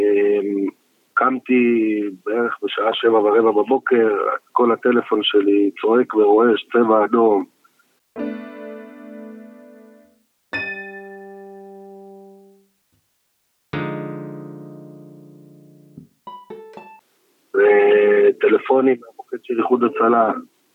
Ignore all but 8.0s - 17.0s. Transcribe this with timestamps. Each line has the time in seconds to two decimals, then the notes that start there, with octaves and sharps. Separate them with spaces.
8.16 A3 B3 D4
10.53 G3 A6 D#7
13.73 D3 F3 G#3 D#4
16.27 B5
16.50 A4
16.77 A5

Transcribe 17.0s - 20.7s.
וטלפונים מהמוקד של איחוד הצלה,